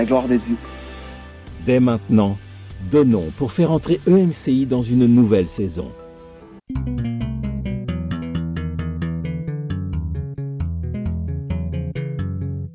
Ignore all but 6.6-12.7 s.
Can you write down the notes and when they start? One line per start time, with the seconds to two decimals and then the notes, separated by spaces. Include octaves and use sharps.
6.70 C4
6.75 C2
6.87 B3
6.98 A#2
7.04 A#3
7.20 C2 A3
7.43 C2 G#3
7.65 B2 G3
7.88 E2 F#3
8.11 E2
8.22 E3
8.34 E2
8.56 E2 D#3
8.78 E2 D#3
9.01 E2 E3
9.24 D3 E3
9.48 D3
9.70 F#2
9.93 D#2
10.15 C#3
10.38 C#3
10.60 E2
10.83 B2
10.94 G#3
11.05 E2
11.28 C#3
11.50 E2 F#3
11.73 C#3 F3
11.95 C#3 E3
12.18 F#2
12.41 C#3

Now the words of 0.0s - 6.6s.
la gloire de Dieu. Dès maintenant, donnons pour faire entrer EMCI dans une nouvelle saison.